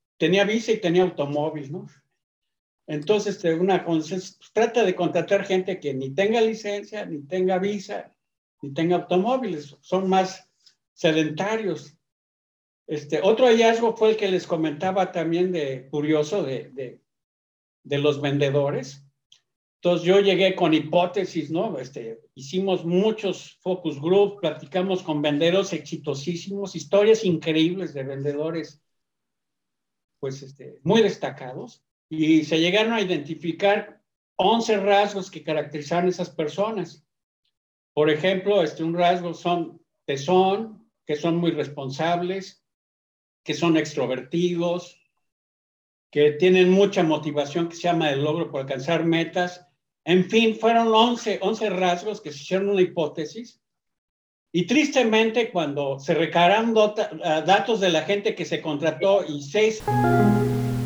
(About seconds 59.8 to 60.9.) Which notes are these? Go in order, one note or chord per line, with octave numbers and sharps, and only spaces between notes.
B2 B3 G#4 G#5
F4 F5
G4
G#3 G#4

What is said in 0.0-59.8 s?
tenía visa y tenía automóvil, ¿no? Entonces, este, una pues, trata de contratar gente que ni tenga licencia, ni tenga visa, ni tenga automóviles, son más sedentarios. Este, otro hallazgo fue el que les comentaba también de curioso de, de, de los vendedores. Entonces yo llegué con hipótesis, ¿no? Este, hicimos muchos focus group, platicamos con vendedores exitosísimos, historias increíbles de vendedores, pues este, muy destacados y se llegaron a identificar 11 rasgos que caracterizaban a esas personas. Por ejemplo, este, un rasgo son son, que son muy responsables, que son extrovertidos, que tienen mucha motivación que se llama el logro por alcanzar metas. En fin, fueron 11, 11 rasgos que se hicieron una hipótesis y tristemente, cuando se recaran ah, datos de la gente que se contrató y seis